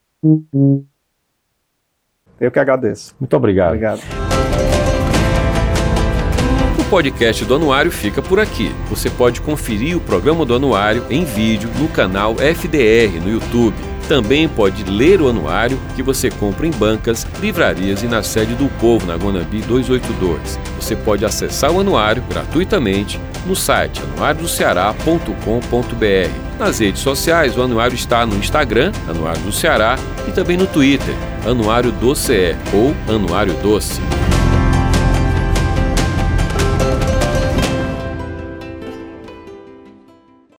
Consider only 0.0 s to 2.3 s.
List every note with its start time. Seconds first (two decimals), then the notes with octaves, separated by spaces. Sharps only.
0.24 D#3
0.54 C#3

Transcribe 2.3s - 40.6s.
Eu que agradeço. Muito obrigado. Obrigado. Podcast do Anuário fica por aqui. Você pode conferir o programa do Anuário em vídeo no canal FDR no YouTube. Também pode ler o anuário que você compra em bancas, livrarias e na sede do Povo, na Guanambi 282. Você pode acessar o anuário gratuitamente no site anuariodoceará.com.br. Nas redes sociais, o anuário está no Instagram, Anuário do Ceará, e também no Twitter, Anuário do CE ou Anuário Doce.